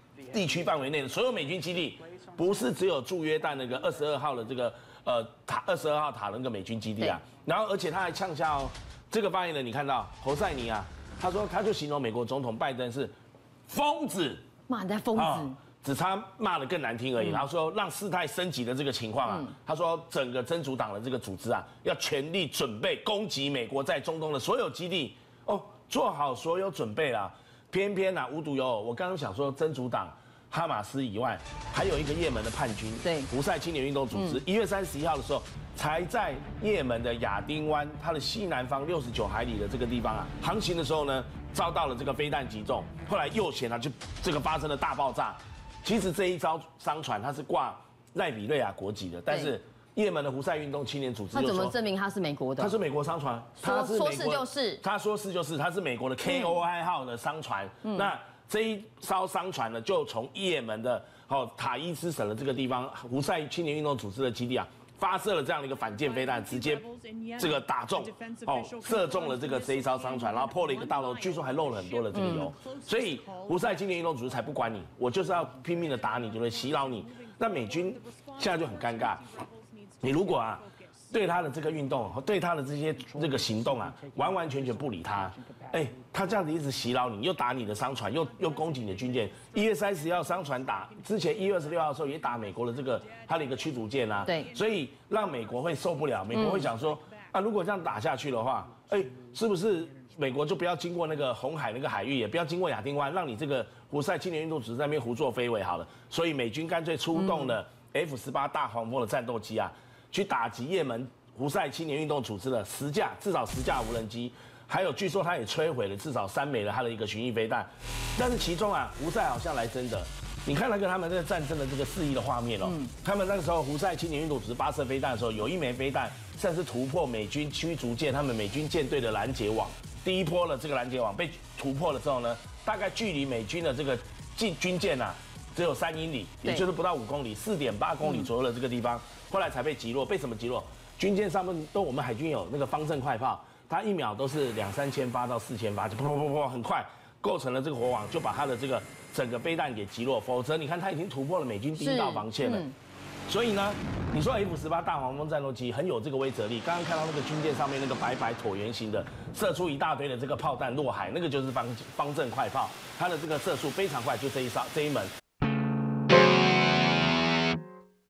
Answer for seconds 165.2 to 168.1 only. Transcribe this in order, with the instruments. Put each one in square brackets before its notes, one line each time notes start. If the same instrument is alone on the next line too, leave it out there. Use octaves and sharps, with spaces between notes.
[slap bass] C#3 A3
[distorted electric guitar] E2 [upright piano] F#3 G#4 C5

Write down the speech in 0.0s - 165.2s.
地区范围内的所有美军基地，不是只有驻约旦那个二十二号的这个呃塔二十二号塔那个美军基地啊。然后而且他还呛下哦，这个发言人你看到侯赛尼啊，他说他就形容美国总统拜登是疯子，妈的疯子。只差骂的更难听而已，然后说让事态升级的这个情况啊，他说整个真主党的这个组织啊，要全力准备攻击美国在中东的所有基地。哦，做好所有准备啦。偏偏呐，无独有偶，我刚刚想说真主党哈马斯以外，还有一个也门的叛军，对，胡塞青年运动组织，一月三十一号的时候，才在也门的亚丁湾它的西南方六十九海里的这个地方啊，航行的时候呢，遭到了这个飞弹击中，后来右舷呢，就这个发生了大爆炸。其实这一艘商船它是挂赖比瑞亚国籍的，但是也门的胡塞运动青年组织他怎么证明它是美国的？它是美国商船，他是说是就是，他说是就是，它是美国的 KOI 号的商船。嗯、那这一艘商船呢，就从也门的哦塔伊斯省的这个地方，胡塞青年运动组织的基地啊。发射了这样的一个反舰飞弹，直接这个打中哦，射中了这个这一艘商船，然后破了一个大楼，据说还漏了很多的这个油，所以胡塞今年运动组织才不管你，我就是要拼命的打你，就是洗脑你。那美军现在就很尴尬，你如果啊。对他的这个运动和对他的这些这个行动啊，完完全全不理他。哎，他这样子一直袭扰你，又打你的商船，又又攻击你的军舰。一月三十号商船打之前，一月二十六号的时候也打美国的这个他的一个驱逐舰啊。对，所以让美国会受不了，美国会想说啊，如果这样打下去的话，哎，是不是美国就不要经过那个红海那个海域，也不要经过亚丁湾，让你这个胡塞青年运动只是在那边胡作非为好了。所以美军干脆出动了 F 十八大黄蜂的战斗机啊。去打击也门胡塞青年运动组织的十架，至少十架无人机，还有据说他也摧毁了至少三枚的他的一个巡弋飞弹。但是其中啊，胡塞好像来真的。你看那个他们这个战争的这个肆意的画面哦，他们那个时候胡塞青年运动组织发射飞弹的时候，有一枚飞弹甚至突破美军驱逐舰他们美军舰队的拦截网。第一波的这个拦截网被突破了之后呢，大概距离美军的这个进军舰啊，只有三英里，也就是不到五公里，四点八公里左右的这个地方。后来才被击落，被什么击落？军舰上面都我们海军有那个方阵快炮，它一秒都是两三千发到四千发，就砰砰砰砰，很快构成了这个火网，就把它的这个整个飞弹给击落。否则你看它已经突破了美军第一道防线了。所以呢，你说 F 十八大黄蜂战斗机很有这个威慑力。刚刚看到那个军舰上面那个白白椭圆形的，射出一大堆的这个炮弹落海，那个就是方方阵快炮，它的这个射速非常快，就这一哨这一门